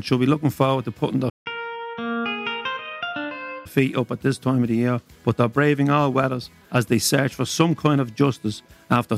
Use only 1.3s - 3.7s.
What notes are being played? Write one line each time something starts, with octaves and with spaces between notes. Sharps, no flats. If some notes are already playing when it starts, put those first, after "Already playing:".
A#4
A#3
G#4
A#4
C5
D#5
F5
D4
C5